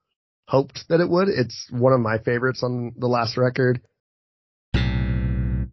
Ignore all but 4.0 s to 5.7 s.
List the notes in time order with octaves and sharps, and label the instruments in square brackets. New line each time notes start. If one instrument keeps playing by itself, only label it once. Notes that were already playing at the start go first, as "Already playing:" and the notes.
[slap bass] B1 A2 C3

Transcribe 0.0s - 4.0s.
hoped that it would. It's one of my favorites on the last record.